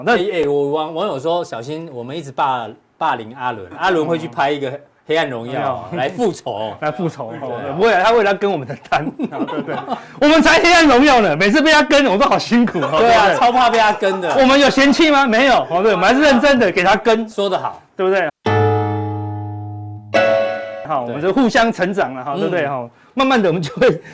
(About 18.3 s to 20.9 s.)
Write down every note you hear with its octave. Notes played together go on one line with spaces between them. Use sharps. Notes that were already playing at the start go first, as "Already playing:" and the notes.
G#2 A4
C#5 E5 F#5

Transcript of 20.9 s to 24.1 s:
哈，我们就互相成长了，哈，对不对？哈，慢慢的我们就会